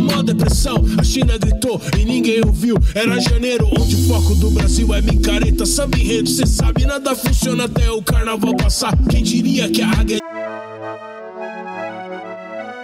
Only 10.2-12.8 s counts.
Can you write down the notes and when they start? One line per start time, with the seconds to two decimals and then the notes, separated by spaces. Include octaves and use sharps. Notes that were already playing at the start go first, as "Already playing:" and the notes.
Already playing: E4
10.28 A2
10.33 E5
10.45 A3 D#5
10.64 A2
10.81 A3 D#5
10.99 A3
11.17 F#3
11.34 A3
11.41 G#5
11.52 F#3
11.64 G#5
11.70 A2
11.77 E5
11.87 F#3 F#5
12.05 A2
12.10 F#5
12.23 F#3 E5
12.41 A2
12.58 B3 F#5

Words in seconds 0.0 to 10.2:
numa depressão. A China gritou e ninguém ouviu. Era janeiro, onde o foco do Brasil é micareta. Samba enredo, cê sabe, nada funciona até o carnaval passar. Quem diria que a águia